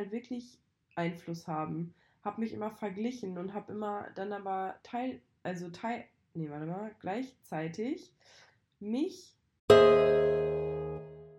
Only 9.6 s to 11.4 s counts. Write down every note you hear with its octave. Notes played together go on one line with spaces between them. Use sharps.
D#2 G#4 C5 D#5 E5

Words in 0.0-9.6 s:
halt wirklich Einfluss haben. Habe mich immer verglichen und habe immer dann aber teil, also teil, nee, warte mal, gleichzeitig mich